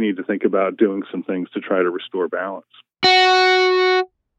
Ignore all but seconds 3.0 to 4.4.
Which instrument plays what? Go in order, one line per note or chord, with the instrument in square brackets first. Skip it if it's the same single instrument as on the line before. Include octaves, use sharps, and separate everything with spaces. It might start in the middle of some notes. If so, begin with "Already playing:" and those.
[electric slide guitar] F#4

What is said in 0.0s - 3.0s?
need to think about doing some things to try to restore balance.